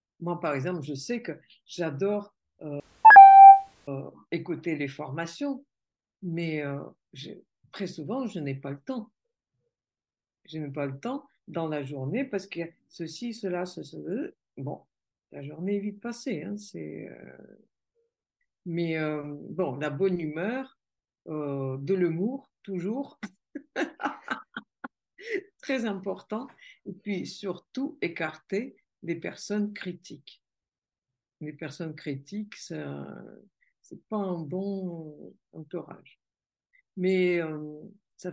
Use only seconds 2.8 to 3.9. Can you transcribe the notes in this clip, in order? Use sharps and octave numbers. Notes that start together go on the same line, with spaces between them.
A5
G#6
G5